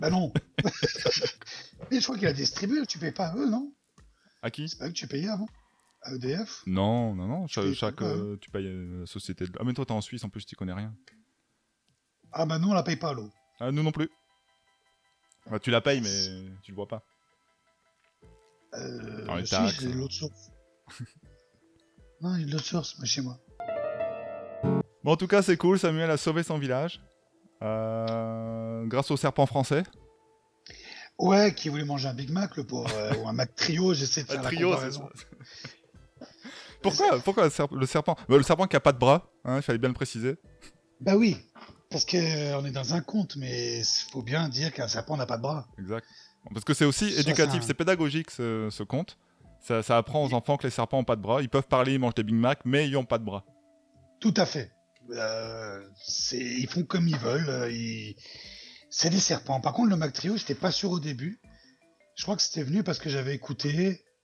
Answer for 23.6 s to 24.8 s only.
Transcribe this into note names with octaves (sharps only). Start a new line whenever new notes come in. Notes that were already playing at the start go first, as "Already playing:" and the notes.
Already playing: F5
E5
D5
D#5
E5
C#3 F#3 A3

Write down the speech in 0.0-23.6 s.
Bah non Mais je crois qu'il a distribué, tu payes pas à eux, non? À qui? C'est pas eux que tu payais avant? À EDF Non, non, non. Payes chaque, hein. euh, tu payes euh, la société de. Ah, mais toi, t'es en Suisse, en plus, tu connais rien. Ah bah nous, on la paye pas à l'eau. Ah, nous non plus. Bah, tu la payes, mais tu le vois pas. Euh, Ah, les taxes, j'ai hein. l'autre source. non, il y a de l'autre source, mais chez moi.